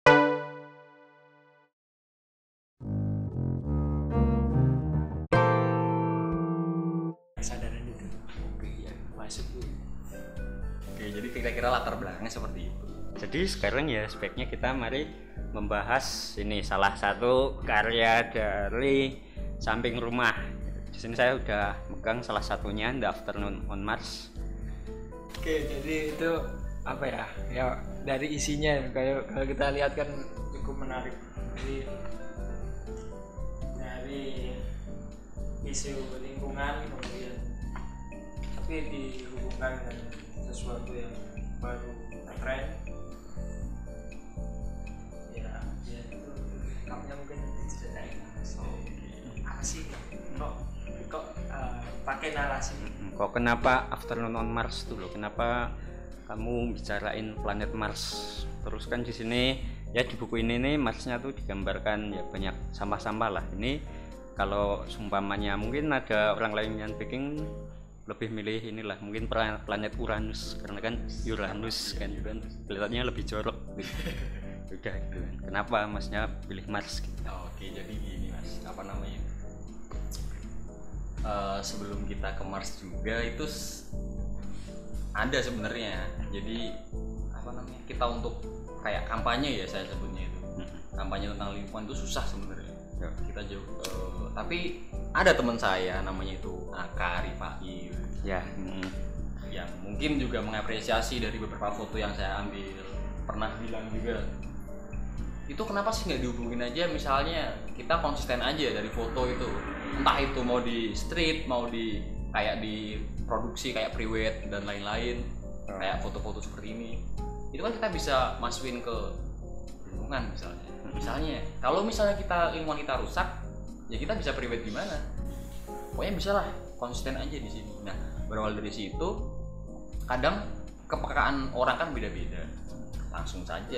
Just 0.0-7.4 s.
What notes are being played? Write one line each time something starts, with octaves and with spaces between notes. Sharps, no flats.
D3 B4
G#1
F1
D2
C#2 A#3
C3 D#3
D#2
A#2 E3 G3 A#3 G4 A4 C5
F3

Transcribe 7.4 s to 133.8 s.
kesadaran itu. Oke ya masuk. Oke jadi kira-kira latar belakangnya seperti itu Jadi sekarang ya sebaiknya kita mari membahas ini salah satu karya dari samping rumah. Di sini saya udah megang salah satunya The Afternoon on Mars. oke jadi itu apa ya ya dari isinya kalau kalau kita lihat kan cukup menarik jadi dari isu lingkungan kemudian tapi dihubungkan dengan sesuatu yang baru tren kamunya mungkin diceritain apa sih kok kok eh, pakai narasi Kok kenapa Afternoon on Mars tuh loh? Kenapa kamu bicarain planet Mars? Terus kan di sini ya di buku ini nih Marsnya tuh digambarkan ya banyak sampah-sampah lah. Ini kalau sumpamanya mungkin ada orang lain yang bikin lebih milih inilah mungkin pla- planet Uranus karena kan Uranus kan kan kelihatannya lebih jorok gitu. Udah gitu kan. Kenapa masnya pilih Mars gitu? Oke, jadi gini mas, apa namanya? Eh, sebelum kita ke Mars juga itu ada sebenarnya. Jadi apa namanya? Kita untuk kayak kampanye ya saya sebutnya itu. Kampanye tentang lingkungan itu susah sebenarnya. Ya. Kita jauh. eh, tapi ada teman saya namanya itu Aka Rifai Ya, hmm, yang mungkin juga mengapresiasi dari beberapa foto yang saya ambil. Pernah bilang juga itu kenapa sih nggak dihubungin aja? Misalnya kita konsisten aja dari foto itu. Entah itu mau di street mau di kayak di produksi kayak prewed dan lain-lain. Kayak foto-foto seperti ini. Itu kan kita bisa masukin ke lingkungan misalnya. Misalnya kalau misalnya kita lingkungan kita rusak ya kita bisa prewed gimana pokoknya bisa lah konsisten aja di sini. Nah berawal dari situ kadang kepekaan orang kan beda-beda. Langsung saja